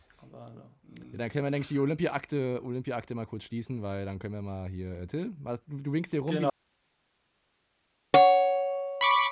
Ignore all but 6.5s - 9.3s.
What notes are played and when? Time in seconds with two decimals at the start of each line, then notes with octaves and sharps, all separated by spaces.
8.14 C#5 F#5
9.01 B5 C#6 D6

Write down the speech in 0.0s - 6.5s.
Aber hallo. Ja, dann können wir, denke ich, die Olympia-Akte Olympia mal kurz schließen, weil dann können wir mal hier, äh, Till, was, du, du winkst hier rum Genau.